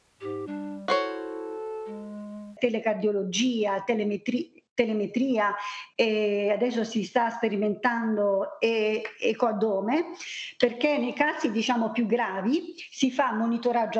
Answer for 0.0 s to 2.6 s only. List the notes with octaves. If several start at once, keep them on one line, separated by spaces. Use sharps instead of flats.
G#2 G4
G3 D4
E4 F#4 A4 C5 C#5
G#3